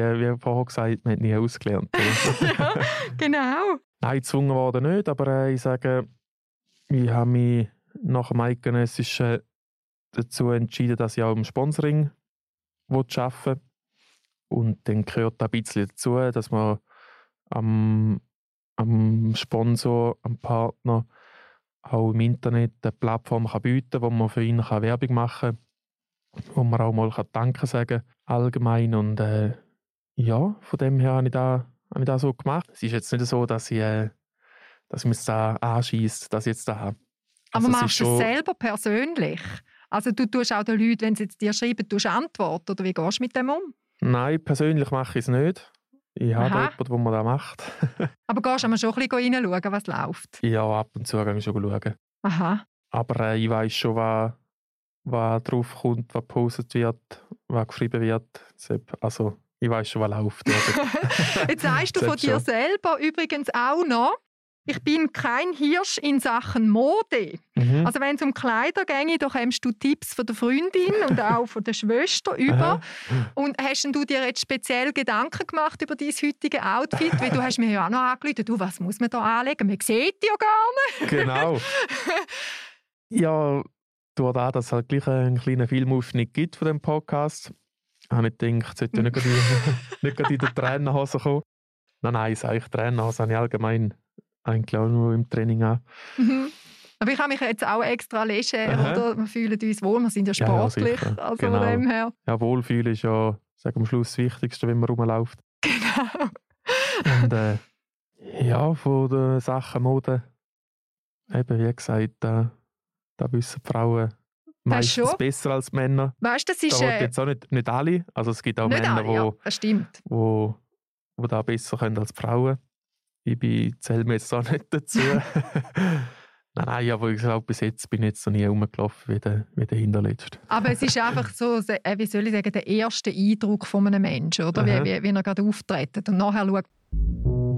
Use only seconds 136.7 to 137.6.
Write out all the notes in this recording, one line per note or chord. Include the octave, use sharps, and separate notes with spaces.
G#1
A#1
B2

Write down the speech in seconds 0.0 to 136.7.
wie vorher gesagt, man hat nie ausgelernt. ja, genau. Nein, gezwungen worden nicht, aber äh, ich sage, ich habe mich nach dem Eidgenössischen dazu entschieden, dass ich auch im Sponsoring arbeiten will. Und dann gehört da ein bisschen dazu, dass man am, am Sponsor, am Partner auch im Internet eine Plattform kann bieten kann, wo man für ihn kann Werbung machen kann, wo man auch mal kann Danke sagen allgemein. Und äh, ja, von dem her habe ich da habe ich das so gemacht. Es ist jetzt nicht so, dass ich, äh, dass ich mich da anschießt, dass ich jetzt da habe. Aber Also machst du es selber persönlich? Also du tust auch den Leuten, wenn sie jetzt dir schreiben, tust Antwort oder wie gehst du mit dem um? Nein, persönlich mache ich es nicht. Ich habe Aha. jemanden, der mir das macht. Aber gehst du schon ein bisschen reinschauen, was läuft? ja, ab und zu gehe ich schon schauen. Aha. Aber äh, ich weiß schon, was, was drauf kommt, was gepostet wird, was geschrieben wird. Also, ich weiß schon, was läuft. Jetzt sagst du von dir selber übrigens auch noch, ich bin kein Hirsch in Sachen Mode. Mhm. Also wenn es um Kleider geht, da kommst du Tipps von der Freundin und auch von der Schwester über. Und hast du dir jetzt speziell Gedanken gemacht über dein heutige Outfit? Weil du hast mir ja auch noch angerufen, du, was muss man da anlegen? Man sieht ja gar nicht. Genau. ja, durch das, dass es halt gleich einen kleinen Filmaufschnitt gibt von dem Podcast, habe ich gedacht, es sollte nicht, nicht gerade in der Trainerhose kommen. Nein, nein, sage ich Trainerhose habe ich allgemein eigentlich auch nur im Training an. Mhm. Aber ich habe mich jetzt auch extra leger, oder? Wir fühlen uns wohl, wir sind ja sportlich. Ja, ja, also genau. von dem her. Ja, Wohlfühlen ist ja sag, am Schluss das Wichtigste, wenn man rumläuft. Genau. Und äh, ja, von den Sachen Mode, eben wie gesagt, da, da wissen die Frauen meistens besser als Männer. Weißt du, das ist... Da äh, jetzt auch nicht, nicht alle, also es gibt auch Männer, alle, wo, ja, stimmt. Wo, wo da besser können als Frauen. Ich zähle mir jetzt auch nicht dazu. Nein, nein, aber ich glaube, bis jetzt bin ich jetzt noch nie rumgelaufen wie der, wie der Hinterletzte. Aber es ist einfach so, äh, wie soll ich sagen, der erste Eindruck von einem Menschen, oder? Wie, wie, wie er gerade auftritt. Und nachher schaut